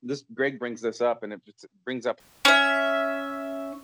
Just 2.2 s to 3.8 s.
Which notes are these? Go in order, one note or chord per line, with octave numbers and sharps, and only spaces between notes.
C#4 E5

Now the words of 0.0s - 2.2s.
This Greg brings this up, and it brings up